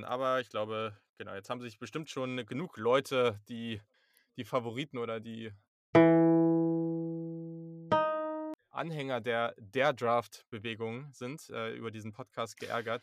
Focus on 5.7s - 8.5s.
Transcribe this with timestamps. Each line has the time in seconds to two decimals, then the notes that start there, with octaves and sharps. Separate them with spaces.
5.95 E3
7.92 D#4